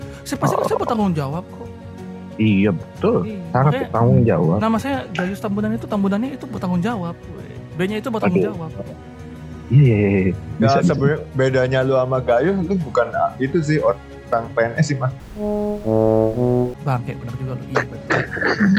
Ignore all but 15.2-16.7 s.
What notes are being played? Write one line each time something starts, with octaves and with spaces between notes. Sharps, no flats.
G#3
A2
B2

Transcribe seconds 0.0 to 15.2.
Saya pasti saya bertanggung jawab kok. Iya betul. Iya, Sangat makanya bertanggung jawab. Nama saya Gayus Tambunan itu Tambunannya itu bertanggung jawab. B-nya itu bertanggung Aduh. jawab. Iya, iya, iya. Nggak, Bisa, bisa. sebenarnya bedanya lu sama Gayus lu bukan ah, itu sih orang PNS sih mas.